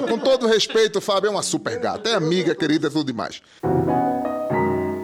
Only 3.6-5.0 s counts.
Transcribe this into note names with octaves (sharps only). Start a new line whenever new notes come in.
F#1 B1 C3 E3 F#4
B3 C#4 D#5 F#5 G#5
D#4 D#5
F#2 D#3 G#3 A#4 A#5 B6